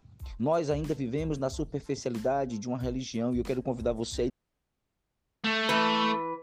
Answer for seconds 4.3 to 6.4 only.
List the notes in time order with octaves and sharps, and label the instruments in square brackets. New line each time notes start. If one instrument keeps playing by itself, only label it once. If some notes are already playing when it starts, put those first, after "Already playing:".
[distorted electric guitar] A3
[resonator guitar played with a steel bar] E3 B4